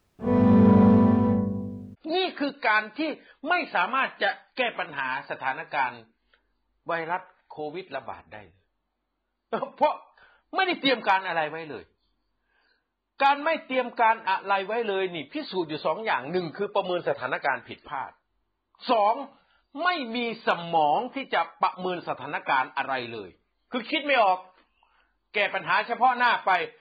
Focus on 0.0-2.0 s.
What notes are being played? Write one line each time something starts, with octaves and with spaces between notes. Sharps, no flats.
G1 A2 G3 A3 B3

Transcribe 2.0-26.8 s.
นี่คือการที่ไม่สามารถจะแก้ปัญหาสถานการณ์ไวรัสโควิดระบาดได้เพราะไม่ได้เตรียมการอะไรไว้เลยการไม่เตรียมการอะไรไว้เลยนี่พิสูจน์อยู่สองอย่างหนึ่งคือประเมินสถานการณ์ผิดพลาดสองไม่มีสมองที่จะประเมินสถานการณ์อะไรเลยคือคิดไม่ออกแก้ปัญหาเฉพาะหน้าไป